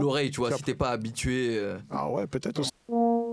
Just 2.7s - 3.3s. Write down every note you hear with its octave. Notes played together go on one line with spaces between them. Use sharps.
A#3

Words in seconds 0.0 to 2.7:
l'oreille, tu vois, si t'es pas habitué. euh, Ah ouais, peut-être aussi.